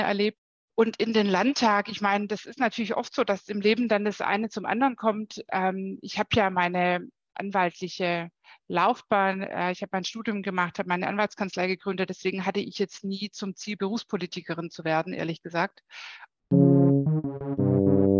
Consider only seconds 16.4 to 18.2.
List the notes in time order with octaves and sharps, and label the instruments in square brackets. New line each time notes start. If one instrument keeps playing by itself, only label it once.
[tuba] C#3 [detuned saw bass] F3
[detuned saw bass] D#3
C#3
C#3
[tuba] G2 [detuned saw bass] C3
[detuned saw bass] C#3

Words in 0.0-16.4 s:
erlebt. Und in den Landtag, ich meine, das ist natürlich oft so, dass im Leben dann das eine zum anderen kommt. Ähm, ich habe ja meine anwaltliche Laufbahn, äh, ich habe mein Studium gemacht, habe meine Anwaltskanzlei gegründet, deswegen hatte ich jetzt nie zum Ziel, Berufspolitikerin zu werden, ehrlich gesagt.